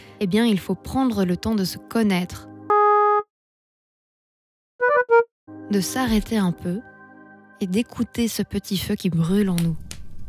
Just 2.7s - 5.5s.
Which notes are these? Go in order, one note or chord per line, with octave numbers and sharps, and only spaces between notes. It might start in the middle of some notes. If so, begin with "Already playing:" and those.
Already playing: G#4
B4
D5
B4
A#4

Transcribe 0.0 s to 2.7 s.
eh bien il faut prendre le temps de se connaître,